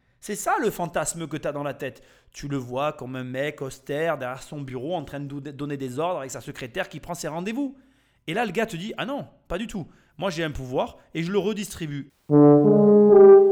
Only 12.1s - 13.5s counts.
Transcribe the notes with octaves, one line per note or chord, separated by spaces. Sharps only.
D3
G#3
G4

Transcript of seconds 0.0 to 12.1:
C'est ça le fantasme que tu as dans la tête. Tu le vois comme un mec austère derrière son bureau en train de donner des ordres avec sa secrétaire qui prend ses rendez-vous. Et là, le gars te dit Ah non, pas du tout. Moi, j'ai un pouvoir et je le redistribue.